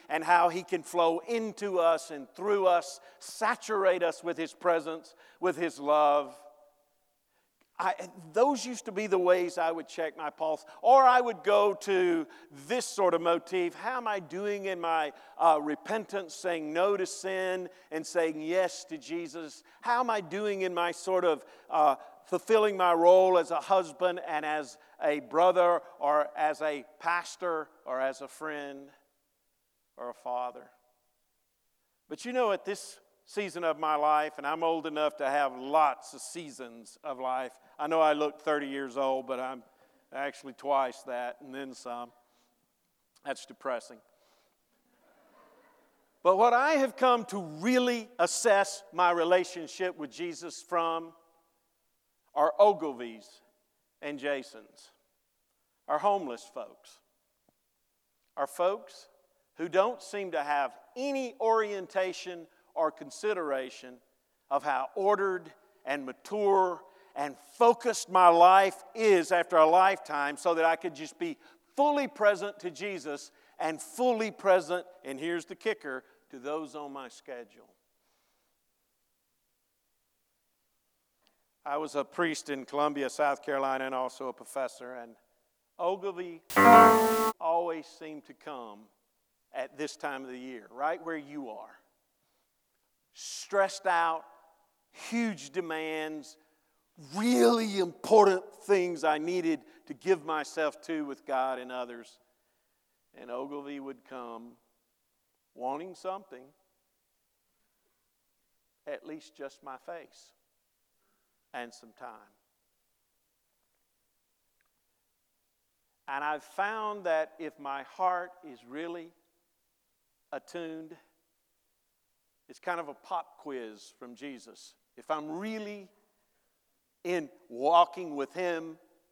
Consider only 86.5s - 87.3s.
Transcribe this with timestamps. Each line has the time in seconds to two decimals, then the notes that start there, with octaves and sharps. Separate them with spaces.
86.56 G2
86.64 A#3
86.73 A3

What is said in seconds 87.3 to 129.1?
always seemed to come at this time of the year, right where you are stressed out, huge demands, really important things I needed to give myself to with God and others. And Ogilvy would come wanting something, at least just my face and some time. And I've found that if my heart is really attuned it's kind of a pop quiz from Jesus. If I'm really in walking with Him